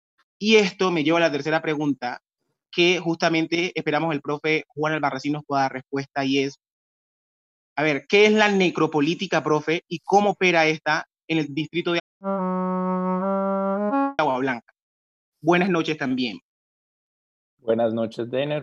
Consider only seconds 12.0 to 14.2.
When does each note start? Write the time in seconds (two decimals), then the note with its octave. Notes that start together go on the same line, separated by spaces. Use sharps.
12.23 G3
12.38 F#3
13.22 G3
13.77 G#3
13.92 C#4